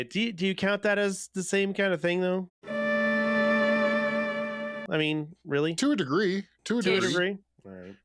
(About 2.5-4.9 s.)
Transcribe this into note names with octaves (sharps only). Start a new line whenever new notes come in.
A3 D5